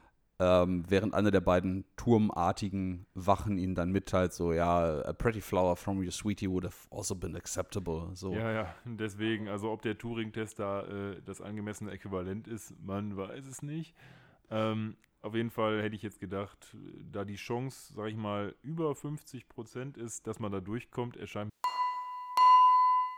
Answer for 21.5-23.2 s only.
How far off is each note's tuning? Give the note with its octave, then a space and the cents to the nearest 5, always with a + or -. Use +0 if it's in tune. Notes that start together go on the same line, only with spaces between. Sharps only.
B5 +15
B5 +30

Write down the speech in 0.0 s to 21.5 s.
Ähm, während einer der beiden turmartigen Wachen ihnen dann mitteilt, so, ja, a pretty flower from your sweetie would have also been acceptable. So. Ja, ja, deswegen, also ob der Turing-Test da äh, das angemessene Äquivalent ist, man weiß es nicht. Ähm, auf jeden Fall hätte ich jetzt gedacht, da die Chance, sag ich mal, über 50 Prozent ist, dass man da durchkommt, erscheint